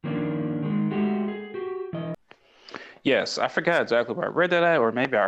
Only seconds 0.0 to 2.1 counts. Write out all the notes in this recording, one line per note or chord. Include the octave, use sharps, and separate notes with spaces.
D#3 F3 A#3 C#4 D4
D#3 G#3
G#3 A3 F#4 G4
G#4
F#4 G4
E3 D#5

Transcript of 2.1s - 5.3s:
Yes, I forgot exactly where I read that at, or maybe I